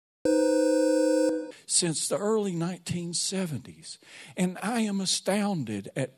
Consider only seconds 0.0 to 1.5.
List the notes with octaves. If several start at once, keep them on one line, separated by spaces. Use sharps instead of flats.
D#4 B4 C5